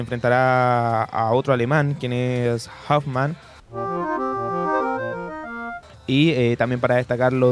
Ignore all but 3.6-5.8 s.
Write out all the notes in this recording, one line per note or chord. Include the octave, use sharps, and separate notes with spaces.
A#2
G4
F3
F4
D#4
F4
C4 G4
A#2
F3
D#4
C5
C4 A#4
A#2 C5
F3 A#4
D#4 D#5
A#3 F5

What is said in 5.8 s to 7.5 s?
Y eh, también para destacar lo